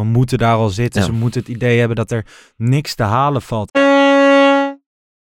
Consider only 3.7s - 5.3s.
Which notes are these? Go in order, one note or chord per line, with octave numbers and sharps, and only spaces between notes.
C#4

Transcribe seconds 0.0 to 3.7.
We moeten daar al zitten. Ja. Ze moeten het idee hebben dat er niks te halen valt.